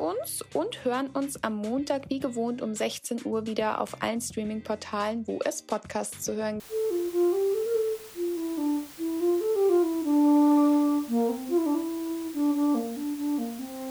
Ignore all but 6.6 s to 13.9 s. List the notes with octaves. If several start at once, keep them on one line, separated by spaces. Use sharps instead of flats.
A4
F4
F4
G4
A4
A#4
A4
F4
E4
D4
E4
F4
A4
G4
F4
E4
D4
A#3
C4
F4
E4
D4
E4
D4
D4
A#3
D4
D4
A#3
C4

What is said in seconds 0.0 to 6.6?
uns und hören uns am Montag wie gewohnt um 16 Uhr wieder auf allen Streaming-Portalen, wo es Podcasts zu hören